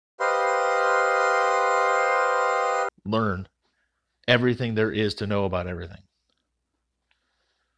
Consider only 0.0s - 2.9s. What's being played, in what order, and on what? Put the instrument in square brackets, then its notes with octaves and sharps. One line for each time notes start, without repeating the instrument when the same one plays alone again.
[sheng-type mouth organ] G4 B4 C5 D#5 F5 C6